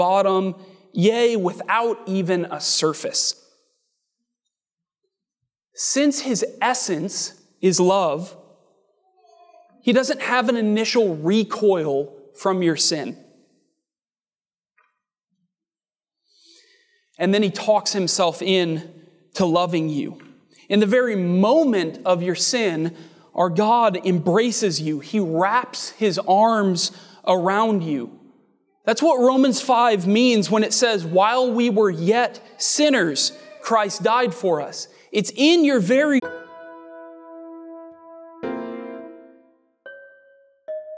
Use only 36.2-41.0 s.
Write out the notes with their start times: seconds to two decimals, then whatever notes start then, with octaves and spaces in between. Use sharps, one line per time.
36.22 E4 B4 F#6
38.43 A#3 C4 F4
39.86 C#5
40.68 D#5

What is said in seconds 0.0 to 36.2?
bottom, yea, without even a surface. Since his essence is love, he doesn't have an initial recoil from your sin. And then he talks himself in to loving you. In the very moment of your sin, our God embraces you. He wraps his arms around you. That's what Romans 5 means when it says, while we were yet sinners, Christ died for us. It's in your very